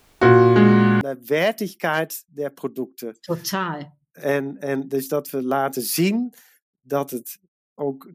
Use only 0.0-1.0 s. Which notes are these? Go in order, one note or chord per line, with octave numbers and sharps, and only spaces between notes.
A#2 F#4
G#3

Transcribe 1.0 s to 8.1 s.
de wertigheid der producten. Totaal. En, en dus dat we laten zien dat het ook,